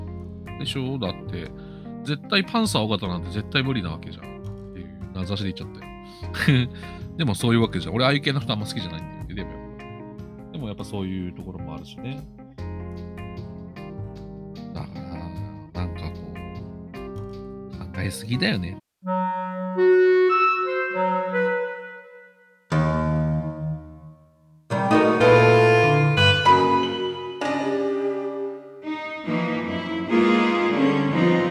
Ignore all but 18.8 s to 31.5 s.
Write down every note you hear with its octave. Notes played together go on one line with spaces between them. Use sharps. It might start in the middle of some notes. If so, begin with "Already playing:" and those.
F#3
F#4
E6
C5
F#3
B4
D#2
C3 D#3 G3
A3 D#4 F#4 A#4
A#2 E4 F4 A4 B4
D3
G2 B4
C#3 F#3 A#3 F#4 D#5 B5
F#7
C#3 G#3 D4 D5 D#5
G4
D#4
E3 F3 A#3 D#4
F#2 E4
G#3 A#3 B3 D#4 F4 G#4
D3 G3 C#4
F3 G3 B3 C4 D#4 F4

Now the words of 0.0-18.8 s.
でしょ？だって、絶対パンサー尾形なんて絶対無理なわけじゃん。っていう名指しで言っちゃったよ。でもそういうわけじゃん。俺、ああいう系の人あんま好きじゃないんだよね。でも、でもやっぱそういうところもあるしね。だから、なんかこう、考えすぎだよね。